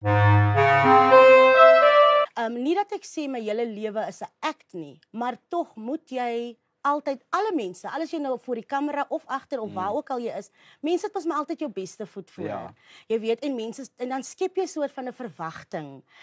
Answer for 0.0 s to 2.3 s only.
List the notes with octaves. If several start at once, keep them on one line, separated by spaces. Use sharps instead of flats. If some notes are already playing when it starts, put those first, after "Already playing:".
G#2
C#3
C4
C5
E5
D5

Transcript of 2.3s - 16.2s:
um, nie dat ek sê my hele lewe is 'n act nie, maar tog moet jy altyd alle mense, alles jy nou voor die kamera of agter of mm. waar ook al jy is, mense het pas maar altyd jou beste voet voor. Ja. Jy weet en mense en dan skep jy 'n soort van 'n verwagting